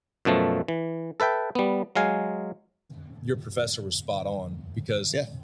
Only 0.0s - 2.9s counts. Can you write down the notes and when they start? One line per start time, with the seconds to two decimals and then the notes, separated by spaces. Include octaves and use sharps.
0.25 F#2 B2 F3 A3
0.68 E3
1.20 A4 B4 E5 G5
1.55 G3 B3
1.95 F#3 G#3 F5 G#5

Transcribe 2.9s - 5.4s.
your professor was spot on because Yeah.